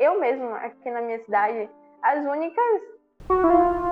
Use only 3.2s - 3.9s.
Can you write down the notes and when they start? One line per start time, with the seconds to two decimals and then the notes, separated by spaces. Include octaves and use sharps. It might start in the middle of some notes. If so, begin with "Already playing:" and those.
3.30 F#4
3.44 E4
3.50 F4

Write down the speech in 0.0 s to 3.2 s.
Eu mesmo, aqui na minha cidade, as únicas